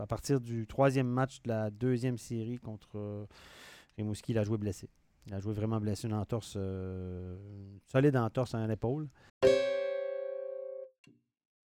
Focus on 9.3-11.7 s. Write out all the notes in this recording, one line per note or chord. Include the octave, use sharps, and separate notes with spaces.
C3 G4 C5 C#5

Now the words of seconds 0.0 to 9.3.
À partir du troisième match de la deuxième série contre euh, Rimouski, il a joué blessé. Il a joué vraiment blessé, une entorse euh, solide entorse à l'épaule,